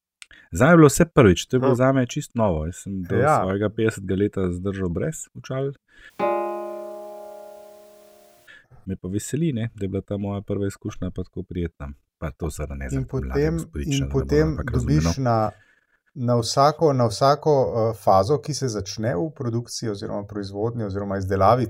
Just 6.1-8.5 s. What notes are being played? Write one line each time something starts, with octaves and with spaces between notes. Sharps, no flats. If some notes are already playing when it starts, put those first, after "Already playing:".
G#3 F4 D5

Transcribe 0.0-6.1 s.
Zdaj je bilo vse prvič, to je bilo Ah. za me čist novo. Jaz sem do Ja. svojega 50. leta zdržal brez očal,